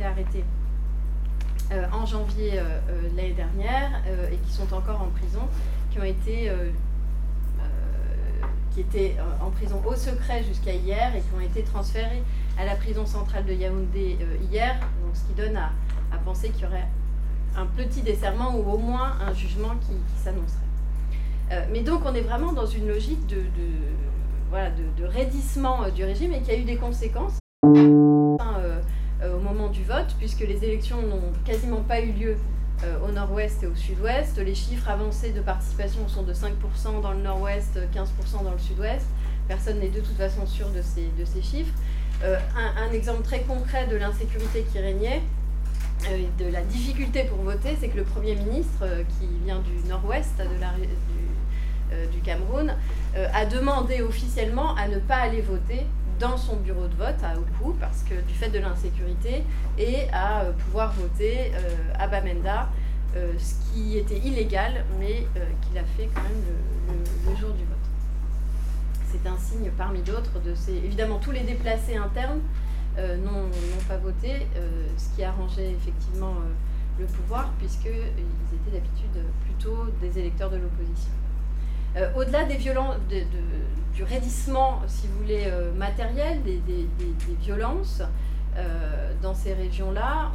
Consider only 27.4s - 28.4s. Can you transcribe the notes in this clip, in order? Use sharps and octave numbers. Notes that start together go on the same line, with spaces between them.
D3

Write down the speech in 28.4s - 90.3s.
hein, euh, au moment du vote, puisque les élections n'ont quasiment pas eu lieu au nord-ouest et au sud-ouest. Les chiffres avancés de participation sont de 5% dans le nord-ouest, 15% dans le sud-ouest. Personne n'est de toute façon sûr de ces, chiffres. un, exemple très concret de l'insécurité qui régnait, euh, de la difficulté pour voter, c'est que le Premier ministre, euh, qui vient du nord-ouest euh, du, Cameroun, a demandé officiellement à ne pas aller voter dans son bureau de vote à Oku, parce que du fait de l'insécurité, et à pouvoir voter à Bamenda, ce qui était illégal, mais qu'il a fait quand même le, jour du vote. C'est un signe parmi d'autres de ces... Évidemment, tous les déplacés internes euh, n'ont pas voté, euh, ce qui arrangeait effectivement euh, le pouvoir, puisqu'ils étaient d'habitude plutôt des électeurs de l'opposition. Au-delà des violences, du raidissement, si vous voulez, matériel, des, violences dans ces régions-là,